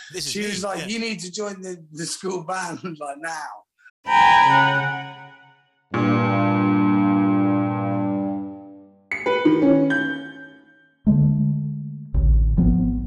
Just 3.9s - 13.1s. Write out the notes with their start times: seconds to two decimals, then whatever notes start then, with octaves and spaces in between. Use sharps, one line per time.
4.08 G5 G#5 A#5 B5
4.47 C#3 F#5
5.94 G2 A#2
9.11 C#7
9.26 B4
9.45 D#3
9.62 C#4
9.90 G6
11.07 D3 D#3 G#3 A3
12.14 A1 D2
12.57 G#1 F3 B3 C4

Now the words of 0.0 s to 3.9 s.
she was like, yeah. "You need to join the, the school band like now."